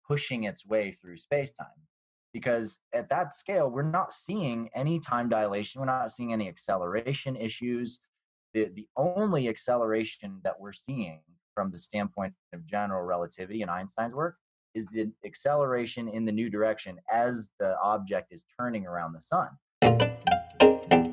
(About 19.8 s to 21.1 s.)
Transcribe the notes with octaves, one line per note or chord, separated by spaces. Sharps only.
D2 A#2 F4
D4 B4
F5 G5
C4 D4 D#4 G#4 A#4 C5
E2 D4 G4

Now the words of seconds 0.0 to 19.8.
pushing its way through space time. Because at that scale, we're not seeing any time dilation, we're not seeing any acceleration issues. The, the only acceleration that we're seeing from the standpoint of general relativity and Einstein's work is the acceleration in the new direction as the object is turning around the sun.